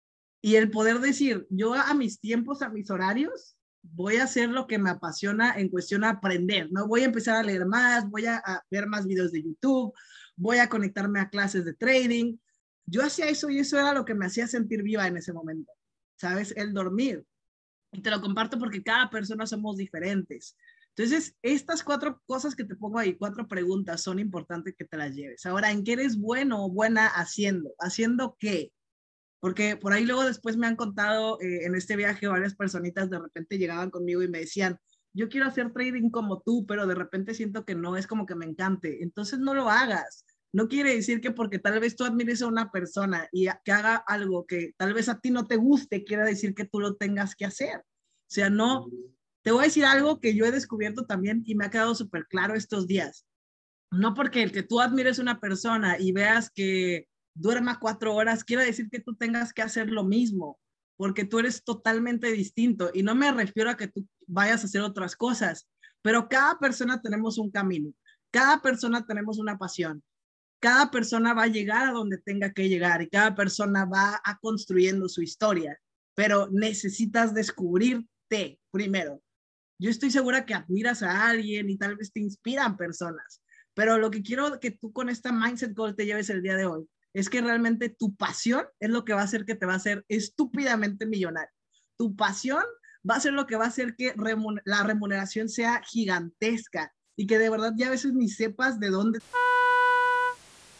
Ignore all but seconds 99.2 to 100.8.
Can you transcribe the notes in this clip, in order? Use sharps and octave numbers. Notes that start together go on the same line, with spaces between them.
B4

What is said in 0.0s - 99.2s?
y el poder decir, yo a mis tiempos, a mis horarios, voy a hacer lo que me apasiona en cuestión de aprender, ¿no? Voy a empezar a leer más, voy a, ver más videos de YouTube, voy a conectarme a clases de trading. Yo hacía eso y eso era lo que me hacía sentir viva en ese momento, ¿sabes? El dormir. Y te lo comparto porque cada persona somos diferentes. Entonces, estas cuatro cosas que te pongo ahí, cuatro preguntas, son importantes que te las lleves. Ahora, ¿en qué eres bueno o buena haciendo? ¿Haciendo qué? Porque por ahí luego después me han contado eh, en este viaje varias personitas de repente llegaban conmigo y me decían, yo quiero hacer trading como tú, pero de repente siento que no es como que me encante. Entonces no lo hagas. No quiere decir que porque tal vez tú admires a una persona y que haga algo que tal vez a ti no te guste, quiera decir que tú lo tengas que hacer. O sea, no, te voy a decir algo que yo he descubierto también y me ha quedado súper claro estos días. No porque el que tú admires a una persona y veas que duerma cuatro horas, quiere decir que tú tengas que hacer lo mismo, porque tú eres totalmente distinto. Y no me refiero a que tú vayas a hacer otras cosas, pero cada persona tenemos un camino, cada persona tenemos una pasión, cada persona va a llegar a donde tenga que llegar y cada persona va a construyendo su historia, pero necesitas descubrirte primero. Yo estoy segura que admiras a alguien y tal vez te inspiran personas, pero lo que quiero que tú con esta mindset goal te lleves el día de hoy es que realmente tu pasión es lo que va a hacer que te va a hacer estúpidamente millonario. Tu pasión va a ser lo que va a hacer que la remuneración sea gigantesca y que de verdad ya a veces ni sepas de dónde